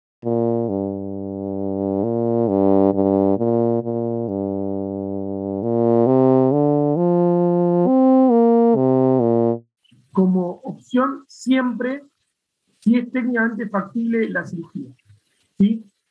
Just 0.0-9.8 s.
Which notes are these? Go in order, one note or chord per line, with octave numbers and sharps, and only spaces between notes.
A#2
G2
A#2
G2
G2
A#2
A#2
G2
A#2
C3
D3
F3
C4
A#3
C3
A#2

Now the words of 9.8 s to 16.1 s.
como opción siempre si es técnicamente factible la cirugía. ¿sí?